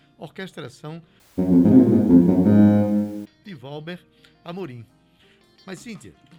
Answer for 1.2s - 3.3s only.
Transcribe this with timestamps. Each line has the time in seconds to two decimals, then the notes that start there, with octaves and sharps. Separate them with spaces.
1.38 F#2
1.51 F2
1.64 G#2
1.71 C3
1.78 A#2
1.91 G#2
2.09 F2
2.28 F#2
2.45 G#2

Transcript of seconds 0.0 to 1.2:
orquestração